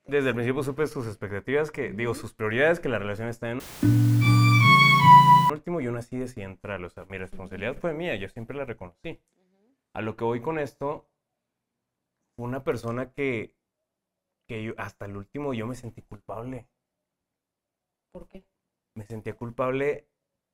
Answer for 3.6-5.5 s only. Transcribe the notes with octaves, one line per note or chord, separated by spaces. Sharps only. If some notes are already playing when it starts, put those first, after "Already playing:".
A#2 F#3 B3 D4
A#2 F#3 B3 D4 D6
C#3 E3 G3 B3 C#6
C#3 E3 G3 B3 B5